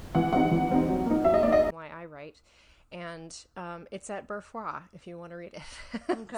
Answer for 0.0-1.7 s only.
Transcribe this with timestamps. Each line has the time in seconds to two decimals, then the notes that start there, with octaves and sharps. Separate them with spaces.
0.15 E3 F#5
0.33 G3 C4 D#4 F#5
0.51 E3
0.69 G3 C4 D#4
0.88 F#3
1.06 A#3 D#4
1.24 F#3 E5
1.34 D#5
1.43 A#3 D#4 D5
1.52 D#5